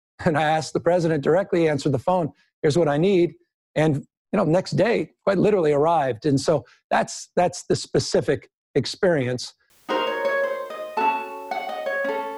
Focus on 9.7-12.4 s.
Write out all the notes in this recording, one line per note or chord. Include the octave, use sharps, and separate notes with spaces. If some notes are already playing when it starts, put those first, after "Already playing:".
D#4 F#4 A#4 C5
C#5
C#5
C5
D#5
C#4 F#4 A4 A5
F#5
D#5
C#5
C#4 A4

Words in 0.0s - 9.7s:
and I asked the president directly, answered the phone. Here's what I need. And you know, next day, quite literally arrived. And so that's that's the specific experience.